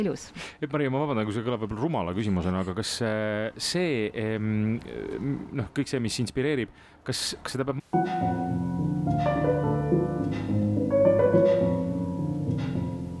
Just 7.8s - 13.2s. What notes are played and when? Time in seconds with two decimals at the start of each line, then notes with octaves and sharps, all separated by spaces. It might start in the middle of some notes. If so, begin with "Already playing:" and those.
7.93 F3 F#5
8.21 F2 F#5
8.50 F1
8.79 D3
9.06 D2 F5
9.26 D5
9.36 D3
9.44 B4
9.63 D2 A4
9.92 F3
10.20 G#1
10.48 G#2
10.76 G#1 B4
10.91 C#5
11.05 F3 D5
11.19 B4
11.33 F3 C#5
11.61 F2
11.90 F#1
12.19 D3
12.47 F1
12.75 F2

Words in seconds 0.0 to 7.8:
ilus. Maria, ma vabandan, kui see kõlab võib-olla rumala küsimusena, aga kas see noh, kõik see, mis inspireerib, kas, kas seda peab